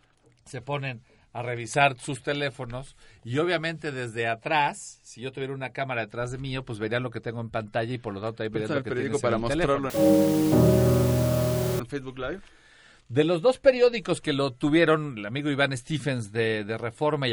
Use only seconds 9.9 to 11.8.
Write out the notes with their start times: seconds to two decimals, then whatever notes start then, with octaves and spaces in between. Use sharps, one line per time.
9.94 G#2 D#3 G3 C#5
10.52 E2 B2 G3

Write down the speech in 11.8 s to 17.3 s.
en Facebook Live? De los dos periódicos que lo tuvieron, el amigo Iván Stephens de, de Reforma y